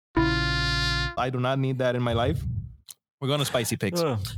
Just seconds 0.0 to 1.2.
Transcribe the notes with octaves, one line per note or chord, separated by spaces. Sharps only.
A#1 C#3 E4 F4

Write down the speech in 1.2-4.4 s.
I do not need that in my life. We're going to spicy pics. Uh,